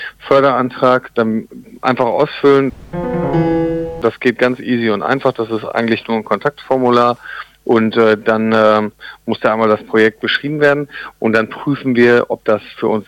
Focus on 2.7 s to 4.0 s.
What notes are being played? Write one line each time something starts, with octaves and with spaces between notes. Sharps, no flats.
F3
B3
F3
C#3
E3